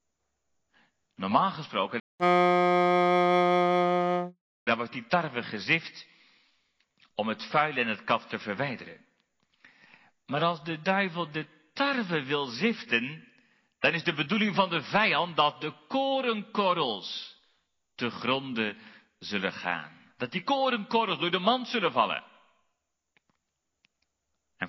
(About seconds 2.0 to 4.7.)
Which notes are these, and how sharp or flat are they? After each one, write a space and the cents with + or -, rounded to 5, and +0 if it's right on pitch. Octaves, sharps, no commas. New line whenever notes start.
F3 +30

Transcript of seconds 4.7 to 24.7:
dan wordt die tarwe gezift om het vuil en het kaf te verwijderen. Maar als de duivel de tarwe wil ziften, dan is de bedoeling van de vijand dat de korenkorrels te gronden zullen gaan. Dat die korenkorrels door de mand zullen vallen en